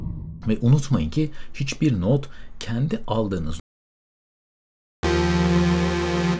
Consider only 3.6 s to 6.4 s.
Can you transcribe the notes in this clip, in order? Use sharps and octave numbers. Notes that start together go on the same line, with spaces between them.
D#2 F3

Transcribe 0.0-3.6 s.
Ve unutmayın ki hiçbir not kendi aldığınız